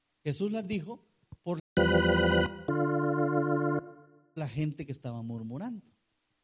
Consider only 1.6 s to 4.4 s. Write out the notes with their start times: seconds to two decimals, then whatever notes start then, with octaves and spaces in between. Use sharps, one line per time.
1.77 E2 F3 G3 B4 F#6
2.68 D3 F4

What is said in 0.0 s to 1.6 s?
Jesús las dijo por